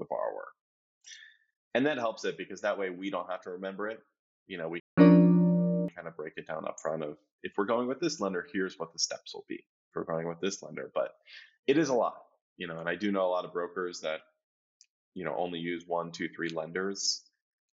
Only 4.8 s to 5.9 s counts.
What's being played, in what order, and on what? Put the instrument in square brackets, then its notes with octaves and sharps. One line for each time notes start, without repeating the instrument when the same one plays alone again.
[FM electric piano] F3 C#4 D4 A#4 D5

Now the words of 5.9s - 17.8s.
kind of break it down up front of if we're going with this lender, here's what the steps will be. If we're going with this lender, but it is a lot, you know, and I do know a lot of brokers that, you know, only use one, two, three lenders.